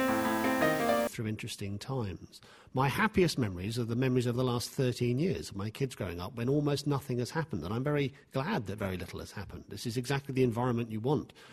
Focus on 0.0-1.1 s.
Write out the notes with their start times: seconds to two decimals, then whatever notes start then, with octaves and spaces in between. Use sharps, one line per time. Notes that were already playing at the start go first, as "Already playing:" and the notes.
Already playing: C4
0.08 A2
0.25 A2
0.44 C4
0.61 D#3 D#5
0.80 A#3
0.89 D5